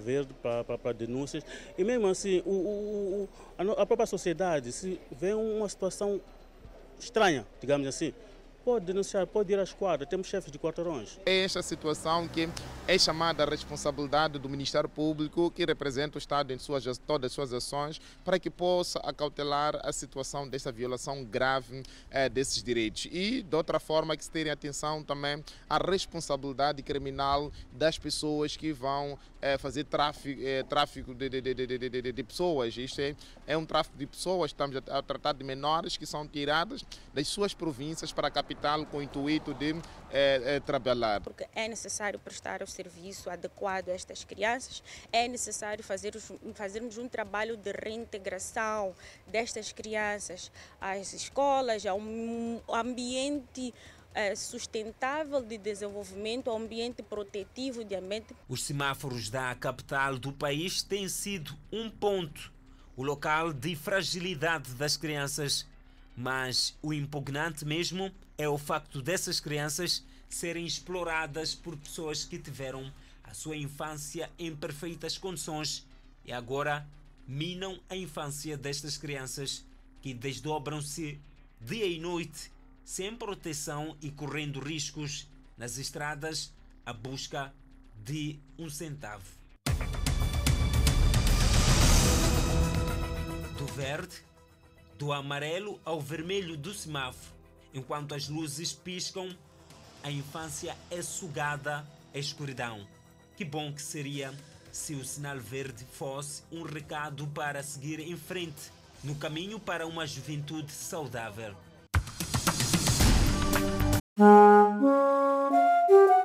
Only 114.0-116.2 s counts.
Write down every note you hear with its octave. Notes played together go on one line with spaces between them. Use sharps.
G#3
C#4
F5
G4
F#5